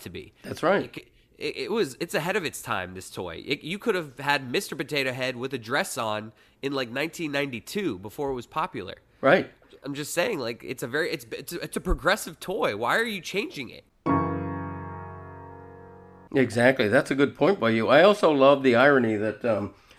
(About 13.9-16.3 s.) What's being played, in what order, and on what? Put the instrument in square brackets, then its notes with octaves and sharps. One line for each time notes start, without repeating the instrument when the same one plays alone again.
[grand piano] F#2 C#3 E3 C#6